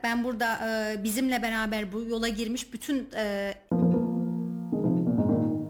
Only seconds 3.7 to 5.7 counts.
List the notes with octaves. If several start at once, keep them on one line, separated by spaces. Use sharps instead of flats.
F3 A#3
F3 A#3
F3 A#3
D#3 G#3
C3 F3
A#2
G#2
A#2 D#3